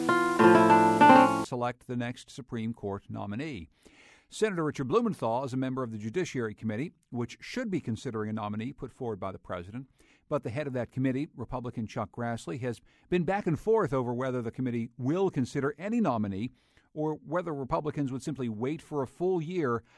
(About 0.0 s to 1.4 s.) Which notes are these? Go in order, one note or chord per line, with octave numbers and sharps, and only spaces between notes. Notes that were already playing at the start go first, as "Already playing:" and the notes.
Already playing: E3 B3
F4
A2 F3 F4
E4
D4
D4
C4
C#4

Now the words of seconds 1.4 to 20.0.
select the next Supreme Court nominee. Senator Richard Blumenthal is a member of the Judiciary Committee, which should be considering a nominee put forward by the president. But the head of that committee, Republican Chuck Grassley, has been back and forth over whether the committee will consider any nominee or whether Republicans would simply wait for a full year